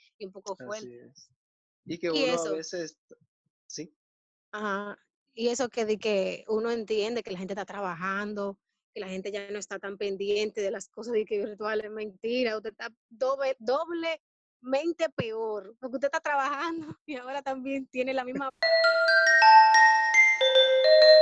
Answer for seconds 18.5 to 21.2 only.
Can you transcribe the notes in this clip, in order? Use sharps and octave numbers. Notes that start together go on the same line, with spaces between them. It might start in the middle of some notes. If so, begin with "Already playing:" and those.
E5
F6
G6
A#6
A5
A#6
C7
C5
C5
D#5
D#5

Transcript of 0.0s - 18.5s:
y un poco fuerte. Y que uno a veces, sí. Ajá, y eso que, de que uno entiende que la gente está trabajando, que la gente ya no está tan pendiente de las cosas de que virtuales, mentira, usted está doble, doblemente peor, porque usted está trabajando y ahora también tiene la misma